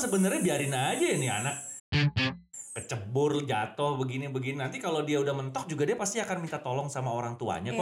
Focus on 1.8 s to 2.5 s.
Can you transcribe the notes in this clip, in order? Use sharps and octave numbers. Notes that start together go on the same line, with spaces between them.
D3
C3